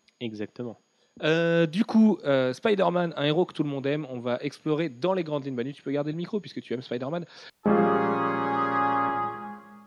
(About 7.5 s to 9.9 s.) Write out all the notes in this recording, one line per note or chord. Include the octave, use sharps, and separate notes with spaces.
A#2 F3 G3 G#3 C#4 F4 G#4